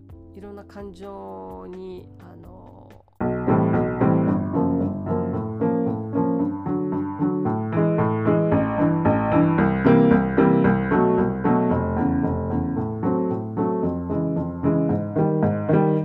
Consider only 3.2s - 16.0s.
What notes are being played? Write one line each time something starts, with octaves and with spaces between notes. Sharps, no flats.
B1
A2 E3 G3 C4
B1
A2 E3 G3 C4
G1
F#2 C#3 F3 A#3
G1
F#2 C#3 F3 A#3
A2
F3 A#3 C#4
A2
F3 A#3 C#4
G2
D3 F#3
G2
D3 F#3
A2
E3 G#3
A2
E3 G#3
A1
G2 E3
A1
G2 E3
C2
C3 E3 G3 A#3
C2
C3 E3 G3 A#3
C2
B2 F#3 A3
C2
B2 F#3 A3
F1
E2 C#3
F1
E2 C#3
A2
F#3 A3 C4
A2
F#3 A3 C4
F2
C#3 E3 G#3
F2
C#3 E3 G#3
G#2
D#3 G3
G#2
D#3 G3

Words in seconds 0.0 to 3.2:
いろんな感情にあの